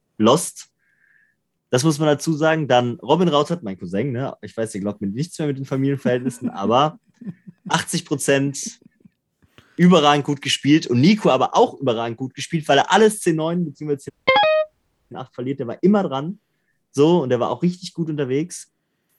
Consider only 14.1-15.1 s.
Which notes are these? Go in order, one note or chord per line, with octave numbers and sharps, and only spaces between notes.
C5
G#5
D#5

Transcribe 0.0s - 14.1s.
lost. Das muss man dazu sagen. Dann Robin Rautert, mein Cousin, ne? ich weiß, ihr glaubt mir nichts mehr mit den Familienverhältnissen, aber 80 Prozent überragend gut gespielt und Nico aber auch überragend gut gespielt, weil er alles 10-9 bzw.